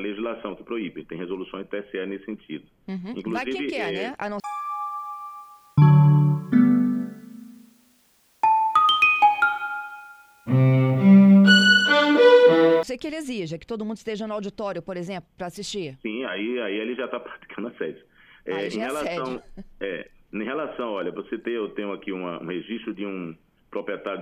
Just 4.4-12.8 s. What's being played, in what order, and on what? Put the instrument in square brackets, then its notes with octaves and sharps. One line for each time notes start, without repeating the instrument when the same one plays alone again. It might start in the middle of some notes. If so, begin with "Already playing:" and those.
[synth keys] G#5 D6
D3 F#3
G3 A3 B3
[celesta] A5
D#6
G7
D#7
G#5
F6
[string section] C3
G3
F#6
D4
B4
E3